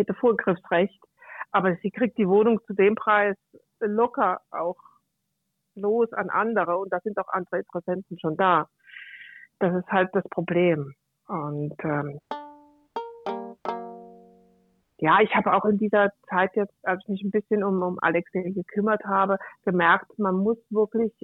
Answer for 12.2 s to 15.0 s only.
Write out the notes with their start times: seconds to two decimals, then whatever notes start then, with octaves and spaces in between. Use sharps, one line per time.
12.31 D4
12.96 A#4
13.26 G3 A#3
13.65 F#3 A#3